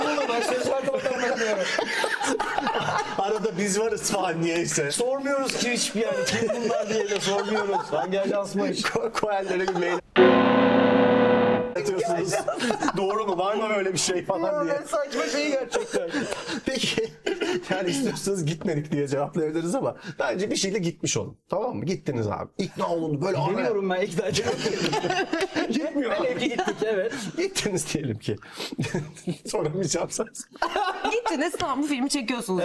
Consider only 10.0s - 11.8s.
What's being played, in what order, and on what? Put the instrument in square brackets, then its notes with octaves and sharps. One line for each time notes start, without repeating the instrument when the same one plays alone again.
[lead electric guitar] G2 A#2 [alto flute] C4 [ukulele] F#4 C5 [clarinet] B4